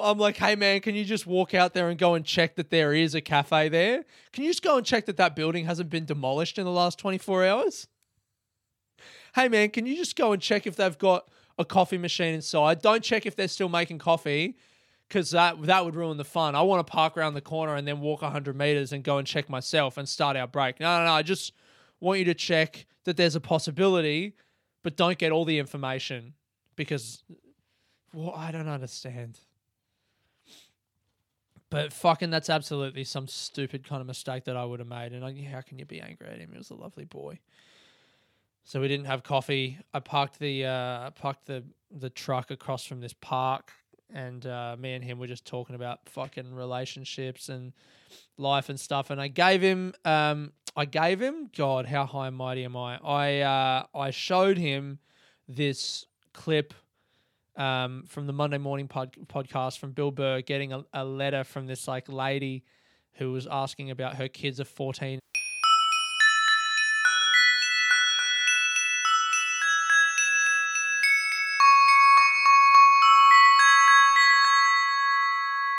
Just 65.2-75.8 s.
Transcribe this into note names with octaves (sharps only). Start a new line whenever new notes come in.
D#7
E6
D#7
A6
A6
D#7
F#6
B6
E7
F#6
F#6
E7
E7
E6
E7
G#6
G#6
E7
E7
E7
C#7
C#7
C#6
C#7
C#6
C#6
C#6
E6
B6
G#6
G#6
B6
G#6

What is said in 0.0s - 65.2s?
I'm like, hey man, can you just walk out there and go and check that there is a cafe there? Can you just go and check that that building hasn't been demolished in the last 24 hours? Hey man, can you just go and check if they've got a coffee machine inside? Don't check if they're still making coffee because that that would ruin the fun. I want to park around the corner and then walk 100 meters and go and check myself and start our break. No, no, no. I just want you to check that there's a possibility but don't get all the information because well, I don't understand. But fucking, that's absolutely some stupid kind of mistake that I would have made. And I, how can you be angry at him? He was a lovely boy. So we didn't have coffee. I parked the uh, parked the the truck across from this park, and uh, me and him were just talking about fucking relationships and life and stuff. And I gave him um, I gave him, God, how high and mighty am I? I uh, I showed him this clip um, from the Monday morning pod- podcast from Bill Burr getting a, a letter from this like lady who was asking about her kids of 14